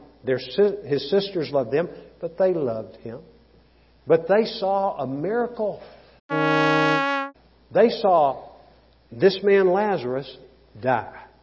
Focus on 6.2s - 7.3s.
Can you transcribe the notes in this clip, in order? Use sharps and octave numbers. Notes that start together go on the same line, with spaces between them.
D#3 C#4